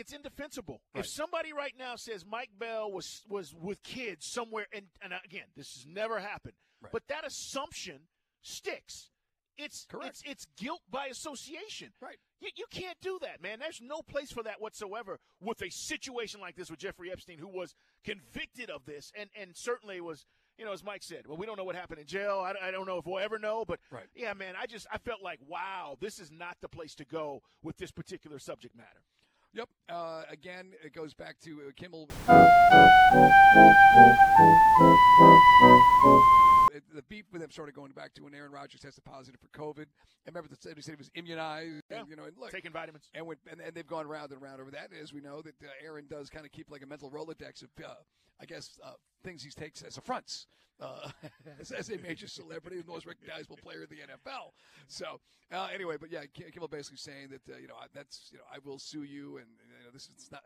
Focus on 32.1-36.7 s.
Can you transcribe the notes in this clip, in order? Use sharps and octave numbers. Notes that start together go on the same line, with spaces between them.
F#2 C#3 E3 G3 B3 F5
F#2 C#3 E3 G3 F#5
D3 F#3 B3 G5
D#3 G#3 C4 E4
B2 G3 A#3
G2 E3 G#3 A5
E3 G#3 C4 E4 B5
E3 G3 C4 D#4
B2 F#3 B3 D#4
B2 G#3 C#4 C6